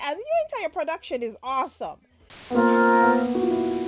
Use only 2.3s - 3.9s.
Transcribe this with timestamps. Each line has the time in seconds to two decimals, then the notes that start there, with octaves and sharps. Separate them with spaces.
2.50 B3
2.54 A#3 C4 F4 A#4
3.02 B3
3.35 F#4
3.42 F4
3.50 E4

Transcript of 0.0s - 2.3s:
And your entire production is awesome.